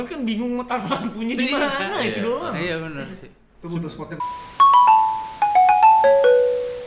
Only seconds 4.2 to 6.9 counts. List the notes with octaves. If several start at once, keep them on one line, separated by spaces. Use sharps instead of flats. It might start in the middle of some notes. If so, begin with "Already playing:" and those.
Already playing: B5
C#6
B5
A5
G#5
F#5
G#5
A5
C#5
B4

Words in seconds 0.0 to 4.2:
kan bingung mau taruh lampunya di mana Iya. itu doang. Iya benar sih. Itu butuh spotnya